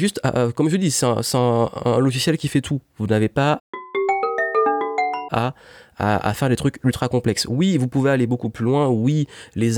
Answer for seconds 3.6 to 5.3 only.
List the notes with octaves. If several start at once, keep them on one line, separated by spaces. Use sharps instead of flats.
F#4
G4
G5
A#4
E5
A4
D4
F#4
F#5
B5